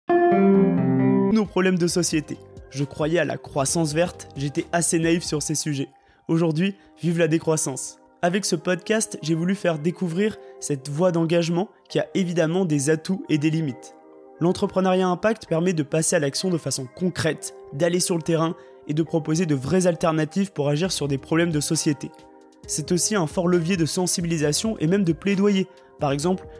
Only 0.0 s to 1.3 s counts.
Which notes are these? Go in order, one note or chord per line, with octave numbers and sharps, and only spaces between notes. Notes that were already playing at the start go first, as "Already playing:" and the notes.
F4
G3
F2
C3
G3